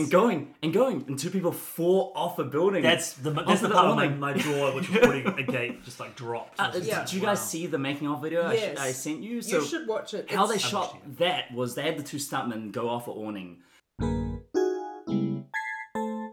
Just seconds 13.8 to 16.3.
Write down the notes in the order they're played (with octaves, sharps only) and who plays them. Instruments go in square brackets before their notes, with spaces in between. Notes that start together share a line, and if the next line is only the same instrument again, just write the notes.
[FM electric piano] A1 F#2 D3 A#3 G#4 B4
D#4 F4 F#4 G#4 G#5
C#3 G3 G#3 B3 E4
A5 G#6 A6 B6 C7
A3 A4 C5 A5